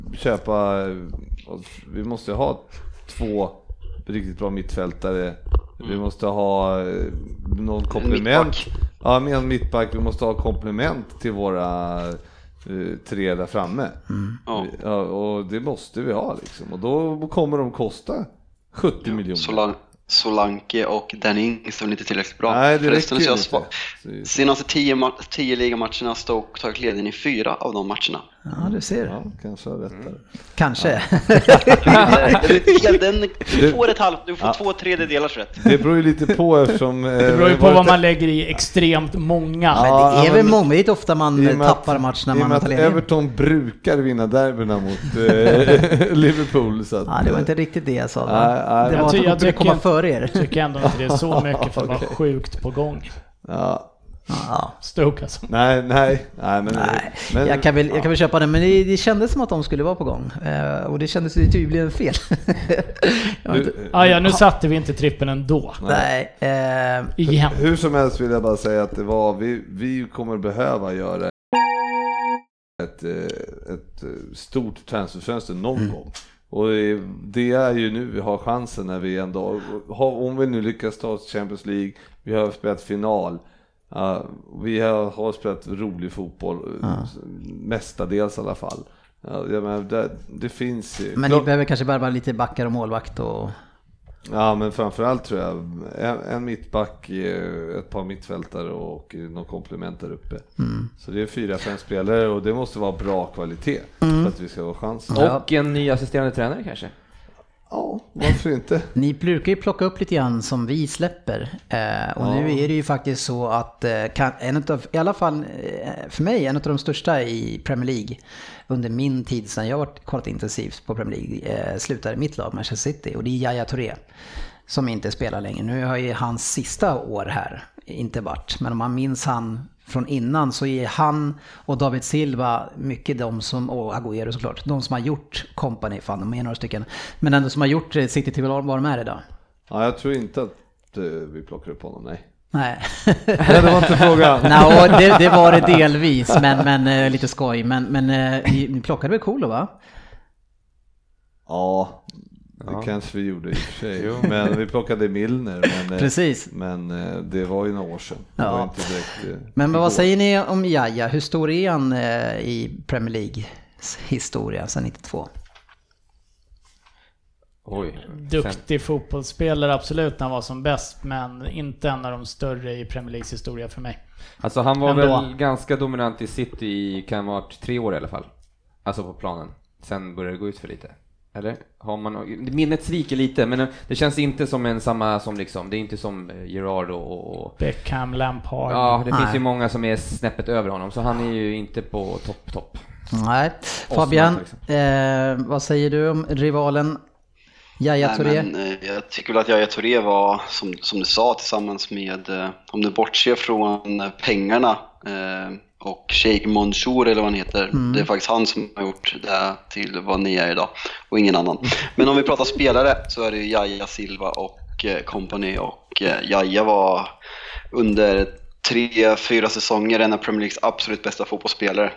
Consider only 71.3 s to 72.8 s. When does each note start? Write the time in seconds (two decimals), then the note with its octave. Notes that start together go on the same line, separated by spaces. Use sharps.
71.53 B3 G#5 A#5 D7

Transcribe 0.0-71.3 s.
köpa, vi måste ha två riktigt bra mittfältare. Mm. Vi måste ha eh, någon komplement. Ja, med en mittback. Vi måste ha komplement till våra tre där framme. Mm. Ja, och det måste vi ha liksom. Och då kommer de kosta 70 ja, miljoner. Solan Solanke och Danny Ings är väl inte tillräckligt bra. Nej, det Förresten räcker inte. Senaste tio, tio ligamatcherna har Stoke tagit ledningen i fyra av de matcherna. Ja, du ser. Ja, kanske har rätt där. Mm. Kanske. Ja. den, du får ett halvt, du får ja. två tredjedelars rätt. Det beror ju lite på eftersom... Eh, det beror ju på vad man lägger i extremt många. Ja, men det är väl många, det är ofta man tappar att, matcherna man tar ledningen. Everton brukar vinna derbyna mot eh, Liverpool. Så att, ja, det var inte riktigt det jag sa. Nej, det var att de skulle komma före er. Jag tycker ändå inte det är så mycket för att vara sjukt på gång. Ja, Ja. Stoke alltså. Nej, nej, nej, men, nej. men jag, kan väl, jag kan väl köpa det, men det, det kändes som att de skulle vara på gång. Eh, och det kändes ju tydligen fel. du, inte... ah, ja, nu satte vi inte trippen ändå. Nej. nej eh... Igen. Hur som helst vill jag bara säga att det var, vi, vi kommer behöva göra